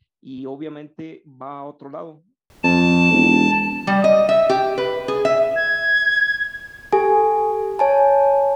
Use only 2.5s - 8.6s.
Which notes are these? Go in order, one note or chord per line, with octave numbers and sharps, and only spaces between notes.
F2 A5
E1
G3
D#5
E5
G4
B4
G#4
E5
G#6
G4 A4 G#5
C#5 G#5 A5